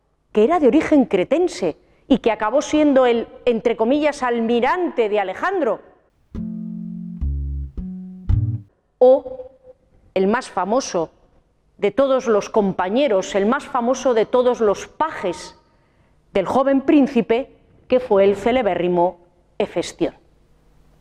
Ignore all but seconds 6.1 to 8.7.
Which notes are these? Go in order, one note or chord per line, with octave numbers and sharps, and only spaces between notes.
F3 A3
C#2
F#3
G2 A#2